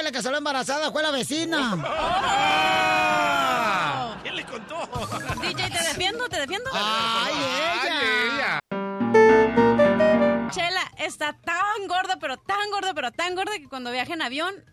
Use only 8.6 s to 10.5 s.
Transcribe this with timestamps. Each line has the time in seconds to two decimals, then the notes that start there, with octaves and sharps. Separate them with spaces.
8.71 G3
9.00 A#2
9.14 A4
9.29 C2
9.57 A#2 A#4
9.79 D5
9.85 G3
9.99 D#5
10.13 A#3
10.20 D5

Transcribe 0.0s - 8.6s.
le casó la embarazada, fue la vecina. ¿Quién le contó? DJ, ¿te defiendo? ¿Te defiendo? Ay, ella.